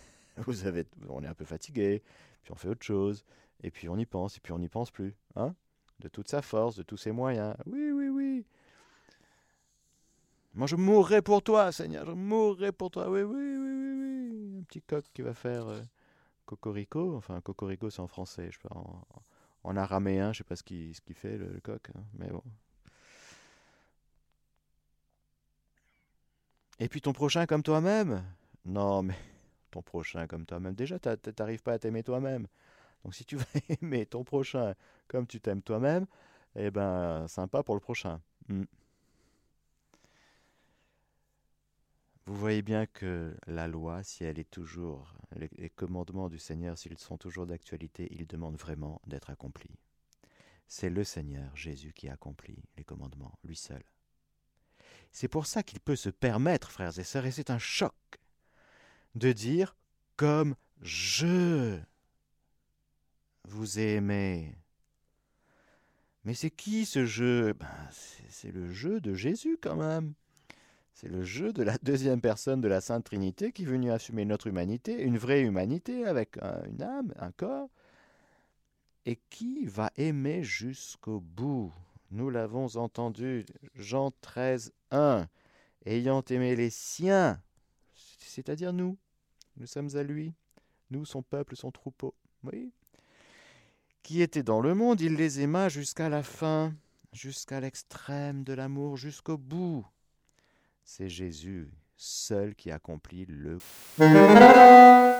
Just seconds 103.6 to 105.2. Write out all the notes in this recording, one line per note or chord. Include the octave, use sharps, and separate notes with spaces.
D#3
G3
G#3
A#3
B3
C4
B3